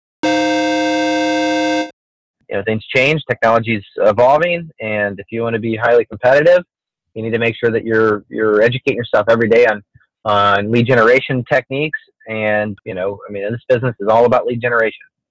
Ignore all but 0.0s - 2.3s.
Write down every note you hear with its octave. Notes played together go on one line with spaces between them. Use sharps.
D#4 C5 F5